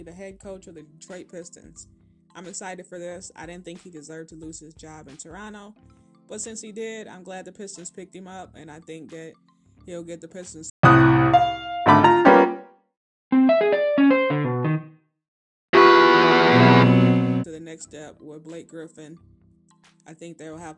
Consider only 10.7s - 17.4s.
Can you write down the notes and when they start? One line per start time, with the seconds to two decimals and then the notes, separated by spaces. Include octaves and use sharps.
10.83 C2 A2 D#6 F#6
11.33 F5
11.86 G#1 D3 A3 B5 D6
12.03 F4 A#5
12.25 G3 A#3 B3 C#4 F4 G4
13.32 C4
13.49 E5
13.61 G#4
13.72 D5
13.98 C#4
14.11 C5
14.30 D3
14.44 B2
14.65 D#3
15.74 E2 F4 G4 B4 C#6
16.53 B2 F#3 C4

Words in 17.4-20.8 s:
to the next step with Blake Griffin. I think they'll have